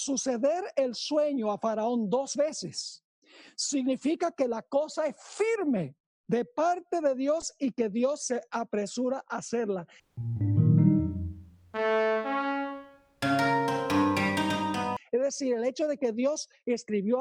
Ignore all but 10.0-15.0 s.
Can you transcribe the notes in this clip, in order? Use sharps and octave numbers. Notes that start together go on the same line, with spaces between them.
A#2
G#2 D4
A#2 D#3 F#3
G3 D4 D#4
F2
A3
C#4
C#3
A#4
C4
G2
G3
D#4
D#4
B3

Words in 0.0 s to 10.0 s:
suceder el sueño a Faraón dos veces significa que la cosa es firme de parte de Dios y que Dios se apresura a hacerla.